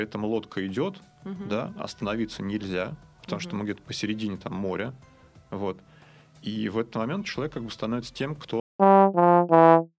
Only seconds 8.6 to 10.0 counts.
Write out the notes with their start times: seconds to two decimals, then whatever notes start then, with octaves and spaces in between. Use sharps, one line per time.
8.80 G3
9.15 F3
9.51 E3